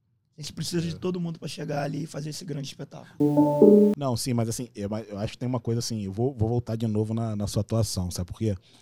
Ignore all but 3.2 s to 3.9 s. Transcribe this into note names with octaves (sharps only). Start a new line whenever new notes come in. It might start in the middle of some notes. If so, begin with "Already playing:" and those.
Already playing: D3
D4
G#3